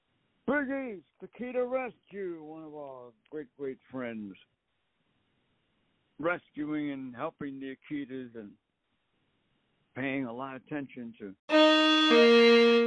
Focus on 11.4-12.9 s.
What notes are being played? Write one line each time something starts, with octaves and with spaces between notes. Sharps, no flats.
D#4
A#3